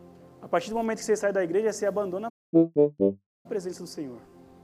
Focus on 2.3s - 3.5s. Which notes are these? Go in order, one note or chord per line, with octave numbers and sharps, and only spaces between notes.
E3
D3
G2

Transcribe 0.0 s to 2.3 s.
a partir do momento que você sai da igreja, você abandona a